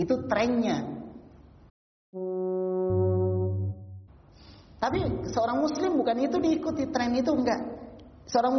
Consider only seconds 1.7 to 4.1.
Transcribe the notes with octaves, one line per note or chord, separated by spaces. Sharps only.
F#3
G2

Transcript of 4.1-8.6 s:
Tapi seorang muslim bukan itu diikuti tren itu enggak. Seorang